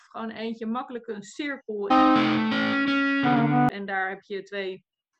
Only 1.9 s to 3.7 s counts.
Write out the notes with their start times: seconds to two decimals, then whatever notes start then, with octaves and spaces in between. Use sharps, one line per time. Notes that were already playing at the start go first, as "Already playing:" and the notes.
Already playing: C4 D#4
2.16 A3
2.51 C#4
2.88 C#4
3.23 D3 B3
3.36 A#3
3.48 B3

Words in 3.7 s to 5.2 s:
En daar heb je twee,